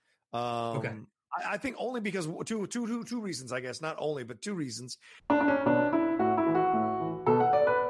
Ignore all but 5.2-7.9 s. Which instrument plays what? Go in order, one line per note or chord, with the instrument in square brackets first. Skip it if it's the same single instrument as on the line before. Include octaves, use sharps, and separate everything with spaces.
[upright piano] D4
D4
C#4
B2 D4
E4
A2 F#4
E4
E3
F#4
A2
E3
B2 A4
F#5
D5
B4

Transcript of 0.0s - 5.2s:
Um, okay. I, think only because two, two, two, two reasons, I guess. Not only, but two reasons.